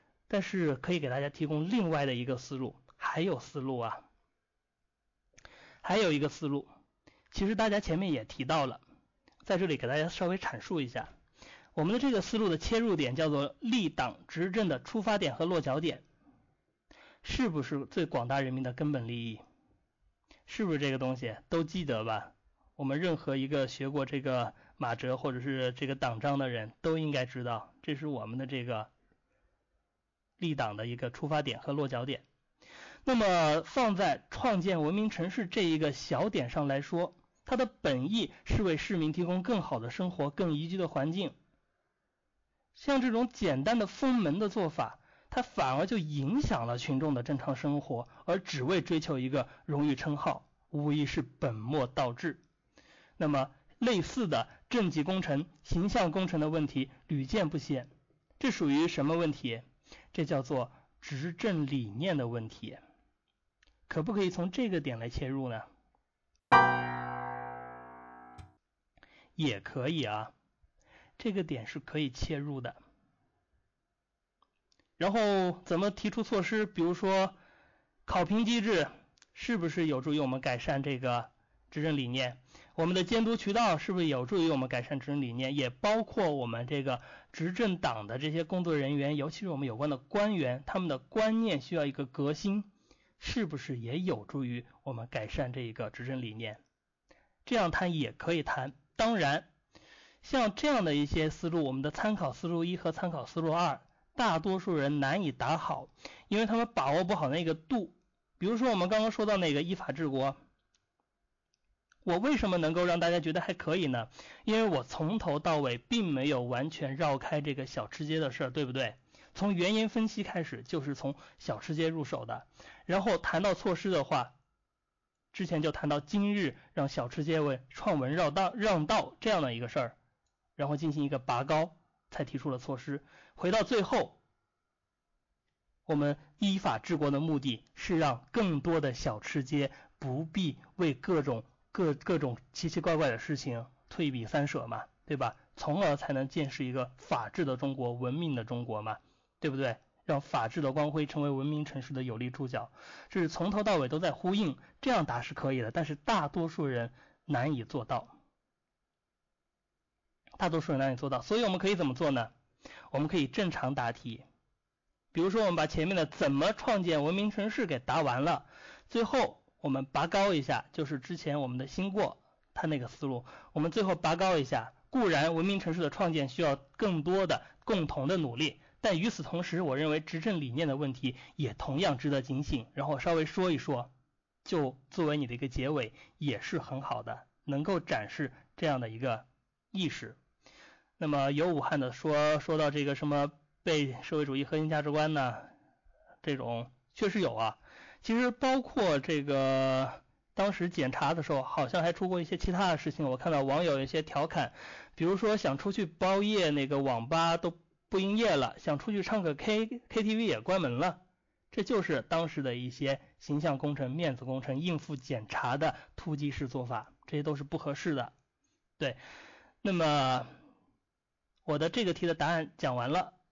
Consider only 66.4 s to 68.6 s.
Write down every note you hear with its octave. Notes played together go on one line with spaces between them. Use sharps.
B1 G5 A#5 B5 D6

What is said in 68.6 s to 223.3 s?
也可以啊，这个点是可以切入的。然后怎么提出措施？比如说考评机制是不是有助于我们改善这个执政理念？我们的监督渠道是不是有助于我们改善执政理念？也包括我们这个执政党的这些工作人员，尤其是我们有关的官员，他们的观念需要一个革新，是不是也有助于我们改善这一个执政理念？这样谈也可以谈。当然，像这样的一些思路，我们的参考思路一和参考思路二，大多数人难以打好，因为他们把握不好那个度。比如说我们刚刚说到那个依法治国，我为什么能够让大家觉得还可以呢？因为我从头到尾并没有完全绕开这个小吃街的事儿，对不对？从原因分析开始，就是从小吃街入手的。然后谈到措施的话，之前就谈到今日让小吃街为创文绕道让道这样的一个事儿，然后进行一个拔高，才提出了措施。回到最后，我们依法治国的目的是让更多的小吃街不必为各种各各种奇奇怪怪的事情退避三舍嘛，对吧？从而才能建设一个法治的中国、文明的中国嘛。对不对？让法治的光辉成为文明城市的有力注脚，这是从头到尾都在呼应。这样答是可以的，但是大多数人难以做到。大多数人难以做到，所以我们可以怎么做呢？我们可以正常答题。比如说，我们把前面的怎么创建文明城市给答完了，最后我们拔高一下，就是之前我们的新过他那个思路，我们最后拔高一下。固然文明城市的创建需要更多的共同的努力。但与此同时，我认为执政理念的问题也同样值得警醒。然后稍微说一说，就作为你的一个结尾，也是很好的，能够展示这样的一个意识。那么有武汉的说说到这个什么被社会主义核心价值观呢？这种确实有啊。其实包括这个当时检查的时候，好像还出过一些其他的事情。我看到网友有一些调侃，比如说想出去包夜，那个网吧都。不营业了，想出去唱个 K KTV 也关门了，这就是当时的一些形象工程、面子工程、应付检查的突击式做法，这些都是不合适的。对，那么我的这个题的答案讲完了，